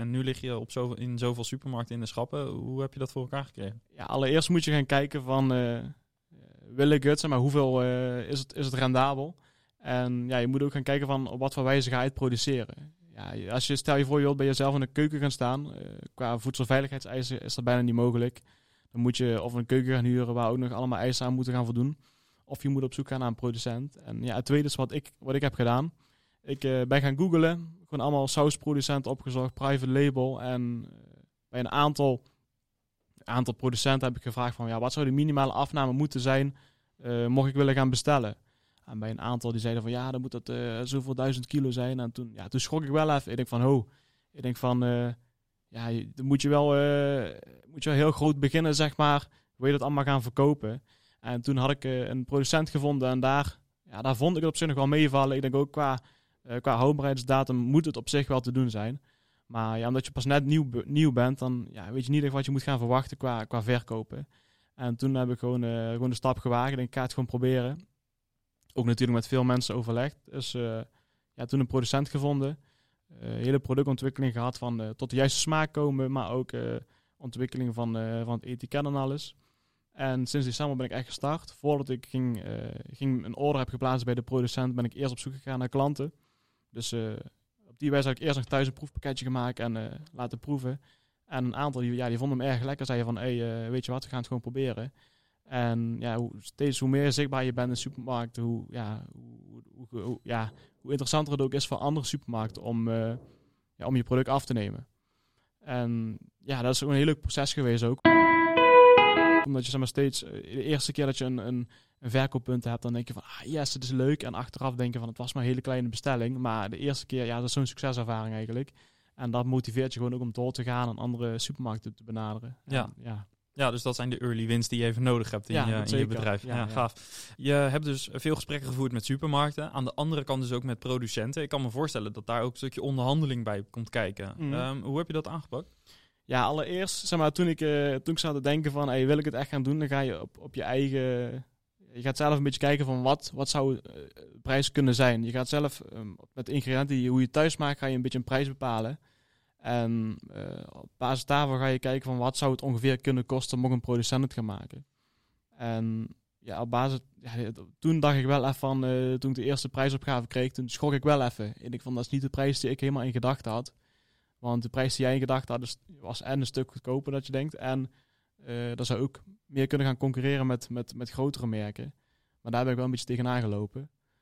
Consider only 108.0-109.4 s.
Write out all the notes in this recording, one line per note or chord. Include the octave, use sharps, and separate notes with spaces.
E4
B4
G#4
E4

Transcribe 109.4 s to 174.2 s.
Omdat je zeg maar, steeds, eh, de eerste keer dat je een, een, een verkooppunt hebt, dan denk je van, ah yes, het is leuk. En achteraf denk je van, het was maar een hele kleine bestelling. Maar de eerste keer, ja, dat is zo'n succeservaring eigenlijk. En dat motiveert je gewoon ook om door te gaan en andere supermarkten te benaderen. Ja. En, ja. Ja, dus dat zijn de early wins die je even nodig hebt in, Ja, je, in je bedrijf. Ja, Ja, ja. gaaf. Je hebt dus veel gesprekken gevoerd met supermarkten. Aan de andere kant dus ook met producenten. Ik kan me voorstellen dat daar ook een stukje onderhandeling bij komt kijken. Mhm. Ehm, hoe heb je dat aangepakt? Ja, allereerst, zeg maar, toen ik, eh, toen ik zat te denken van, hey, wil ik het echt gaan doen? Dan ga je op, op je eigen... Je gaat zelf een beetje kijken van wat, wat zou eh, prijs kunnen zijn. Je gaat zelf ehm, met ingrediënten die hoe je thuis maakt, ga je een beetje een prijs bepalen. En eh, op basis daarvan ga je kijken van wat zou het ongeveer kunnen kosten om ook een producent het gaan maken. En ja, op basis, ja, toen dacht ik wel even van, eh, toen ik de eerste prijsopgave kreeg, toen schrok ik wel even. En ik vond dat is niet de prijs die ik helemaal in gedachten had. Want de prijs die jij in gedachten had, is- was en een stuk goedkoper dat je denkt. En eh dat zou ook meer kunnen gaan concurreren met, met, met grotere merken. Maar daar ben ik wel een beetje tegenaan gelopen.